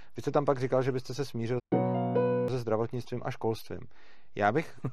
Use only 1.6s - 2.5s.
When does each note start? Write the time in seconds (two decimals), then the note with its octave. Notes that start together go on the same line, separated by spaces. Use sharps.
1.72 B2 F#3 B3 F#5
1.94 F5
2.15 B4